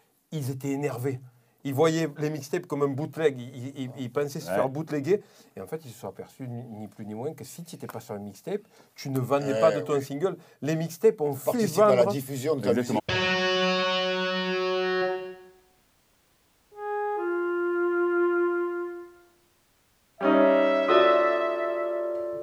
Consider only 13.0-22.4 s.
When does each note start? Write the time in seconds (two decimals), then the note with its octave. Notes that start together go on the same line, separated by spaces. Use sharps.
13.09 F#4 C#5
16.73 G#4
17.18 F4
20.21 G3 C#4 D#4 E5
20.88 F4 F#4 A4 D5 D#6